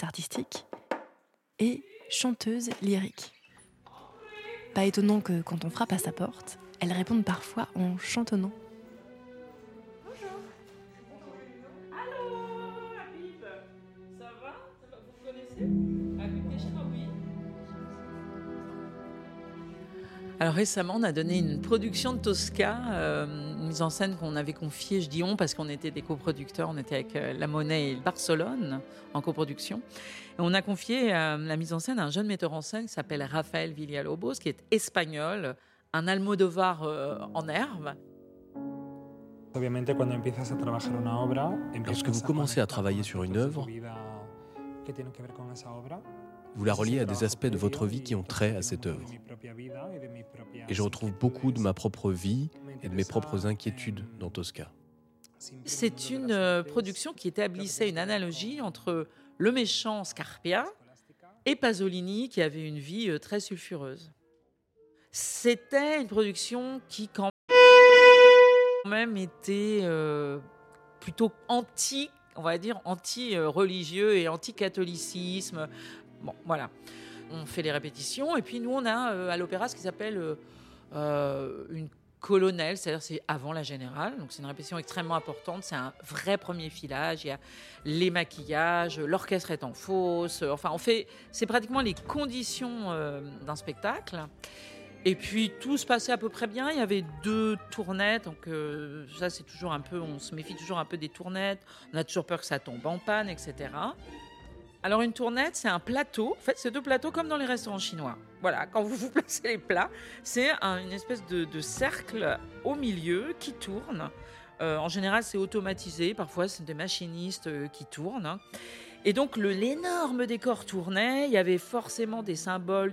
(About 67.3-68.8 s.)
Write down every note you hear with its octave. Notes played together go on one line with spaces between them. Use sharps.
B4
B4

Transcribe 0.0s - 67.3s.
artistique et chanteuse lyrique. Pas étonnant que quand on frappe à sa porte, elle réponde parfois en chantonnant. Alors récemment, on a donné une production de Tosca, euh, une mise en scène qu'on avait confiée, je dis on parce qu'on était des coproducteurs, on était avec euh, La Monnaie et Barcelone en coproduction. Et on a confié euh, la mise en scène à un jeune metteur en scène qui s'appelle Rafael Villalobos, qui est espagnol, un Almodovar en herbe. Lorsque vous commencez à travailler sur une œuvre, vous la reliez à des aspects de votre vie qui ont trait à cette œuvre. Et je retrouve beaucoup de ma propre vie et de mes propres inquiétudes dans Tosca. C'est une euh, production qui établissait une analogie entre le méchant Scarpia et Pasolini qui avait une vie euh, très sulfureuse. C'était une production qui quand